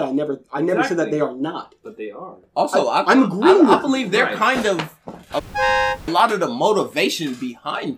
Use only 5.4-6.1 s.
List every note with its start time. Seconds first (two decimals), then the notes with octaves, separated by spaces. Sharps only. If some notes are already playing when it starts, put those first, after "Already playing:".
5.55 G#5
5.58 C5
5.62 A#5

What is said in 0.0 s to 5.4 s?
I never. I never said that they are not. But they are. Also, I, I- I'm agreeing I, I with believe they're Right. kind of a